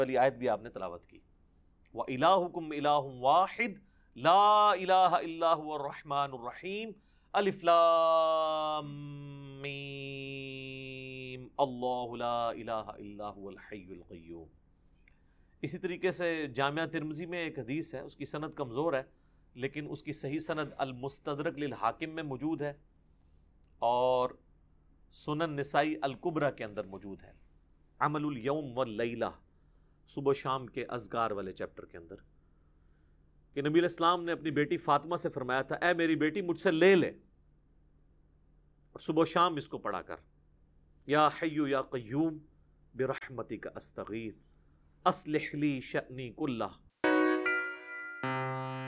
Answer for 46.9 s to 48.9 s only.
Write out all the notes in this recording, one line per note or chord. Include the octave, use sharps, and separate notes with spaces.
D#4 F#4 B4 C#5
F6 B6 D7
C3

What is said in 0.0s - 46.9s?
والی آیت بھی آپ نے تلاوت کی۔ وہ الحکم الہ واحد لا الہ الا هو الرحمن الرحیم الف لام میم اللہ لا الہ الا هو الحی القیوم اسی طریقے سے جامعہ ترمزی میں ایک حدیث ہے، اس کی سند کمزور ہے، لیکن اس کی صحیح سند المستدرک للحاکم میں موجود ہے اور سنن نسائی القبرہ کے اندر موجود ہے۔ عمل الیوم واللیلہ، صبح شام کے ازگار والے چیپٹر کے اندر۔ کہ نبی الاسلام نے اپنی بیٹی فاطمہ سے فرمایا تھا، اے میری بیٹی، مجھ سے لے لے۔ اور صبح و شام اس کو پڑھا کر، یا حیو یا قیوم برحمتی کا استغیث اسلح لی شأنی کلہ